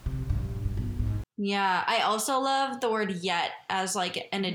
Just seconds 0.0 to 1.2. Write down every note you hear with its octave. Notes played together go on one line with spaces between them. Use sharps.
C3
A#1 G2
G2
B1 B2
G#2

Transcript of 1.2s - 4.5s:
Yeah, I also love the word yet as like an Mhm.